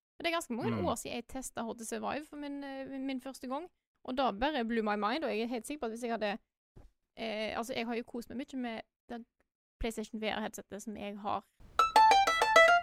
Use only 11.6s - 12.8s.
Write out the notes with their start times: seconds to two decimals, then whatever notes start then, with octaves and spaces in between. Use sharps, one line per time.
11.79 E6
11.96 A5
12.11 G5
12.27 E5
12.42 A5
12.56 E5
12.68 F5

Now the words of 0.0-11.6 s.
Og Det er ganske mange Mm. år siden jeg testa HTC Vive for min, eh, min første gang, og da bare blew my mind, og jeg er helt sikker på at hvis jeg hadde eh, Altså, jeg har jo kost meg mye med det PlayStation VR-headsetet som jeg har